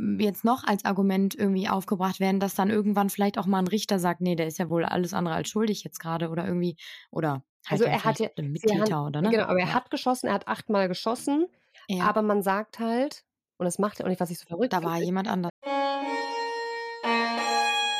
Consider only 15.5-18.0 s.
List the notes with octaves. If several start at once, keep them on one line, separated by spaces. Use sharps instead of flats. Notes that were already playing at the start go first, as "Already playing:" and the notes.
C#4
A#4
A#3
G#5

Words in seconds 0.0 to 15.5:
jetzt noch als Argument irgendwie aufgebracht werden, dass dann irgendwann vielleicht auch mal ein Richter sagt, nee, der ist ja wohl alles andere als schuldig jetzt gerade oder irgendwie oder halt also er hatte Mittäter, oder ne? Genau, aber er ja. hat geschossen, er hat achtmal geschossen, ja. aber man sagt halt, und das macht er auch nicht, was ich so verrückt Da war jemand anders.